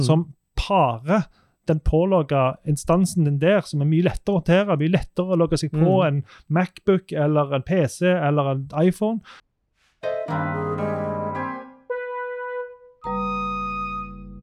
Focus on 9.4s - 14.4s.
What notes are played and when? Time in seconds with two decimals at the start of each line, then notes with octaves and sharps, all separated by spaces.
10.03 A4 C5 D#5 E5
10.28 G2 D#3 A#3 C4 D4 B4
10.53 G#4
10.78 G3 G#3 G4
11.35 C4 G4 C5 G#5
11.90 B4
13.04 F#1 G3 B4 A#5 D#6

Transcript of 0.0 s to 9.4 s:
som parer den pålogga instansen din der, som er mye lettere å håndtere, mye lettere å logge seg på Mm. en Macbook eller en PC eller en iPhone.